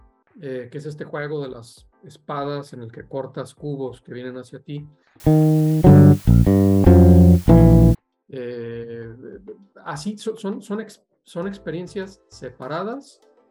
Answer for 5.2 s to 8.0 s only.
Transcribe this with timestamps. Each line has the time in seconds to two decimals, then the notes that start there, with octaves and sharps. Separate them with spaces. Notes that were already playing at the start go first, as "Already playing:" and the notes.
5.26 D#3
5.84 G2 D3 F#3
6.27 A#1
6.47 G2
6.86 F2 F3 F#3 C#4
7.48 A#1 E3